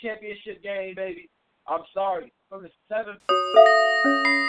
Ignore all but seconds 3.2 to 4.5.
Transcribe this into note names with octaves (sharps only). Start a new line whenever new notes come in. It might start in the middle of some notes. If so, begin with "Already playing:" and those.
F#4 C#5 D#6
A4 E5 F5
A#6
C#4 C#5
B5 C7